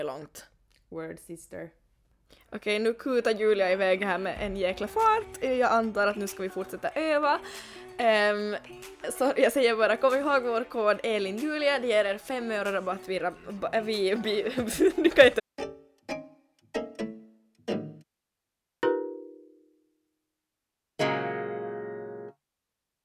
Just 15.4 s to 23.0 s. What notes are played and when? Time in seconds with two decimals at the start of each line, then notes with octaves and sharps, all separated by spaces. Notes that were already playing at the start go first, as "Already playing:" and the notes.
15.59 C#4 G4 A4 D5
16.09 C4 C#4 D#4 G#5 D6
16.75 A#3 C#4 D#4 A4 E5 A#5
16.99 A3 E4 C#5
17.68 A2 D3 D#3 F#3 G3 A#3
18.83 D#4 F4 G4 A#4 B4
20.99 A#2 C#3 F#3 G#3 A#3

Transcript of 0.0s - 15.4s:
långt. Word sister. Okej, nu kutar Julia iväg här med en jäkla fart. Jag antar att nu ska vi fortsätta öva. Ehm, så jag säger bara, kom ihåg vår kod ELINJULIA, det ger er 5 euro rabatt vid, rab- vid du kan inte